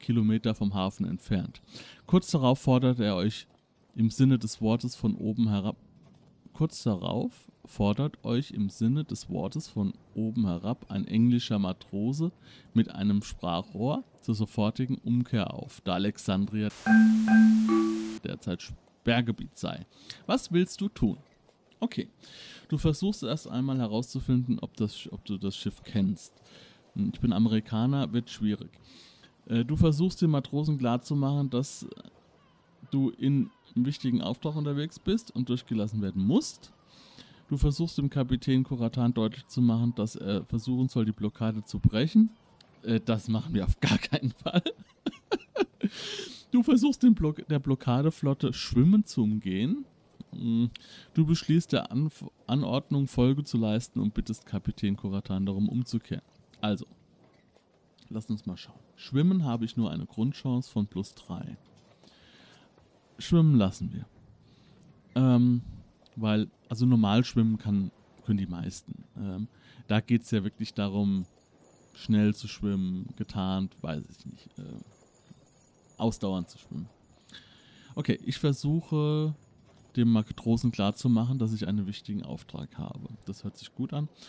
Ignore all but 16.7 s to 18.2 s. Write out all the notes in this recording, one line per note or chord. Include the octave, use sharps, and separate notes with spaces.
A3
A3
E4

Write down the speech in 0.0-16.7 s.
Kilometer vom Hafen entfernt. Kurz darauf fordert er euch im Sinne des Wortes von oben herab Kurz darauf fordert euch im Sinne des Wortes von oben herab ein englischer Matrose mit einem Sprachrohr zur sofortigen Umkehr auf, da Alexandria